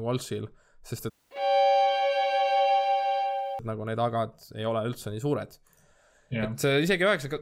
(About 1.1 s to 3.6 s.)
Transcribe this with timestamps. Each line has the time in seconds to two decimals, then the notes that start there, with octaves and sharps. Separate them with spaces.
1.34 C#5 G5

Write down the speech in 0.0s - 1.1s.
kui Coltsil, sest